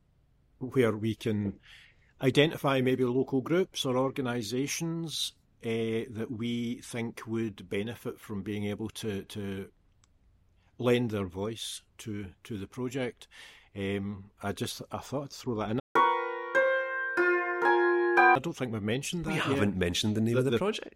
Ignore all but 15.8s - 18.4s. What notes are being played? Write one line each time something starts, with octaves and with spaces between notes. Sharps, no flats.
A#4 B4 C#6
C5
F4
A#4 G#5
B3 G5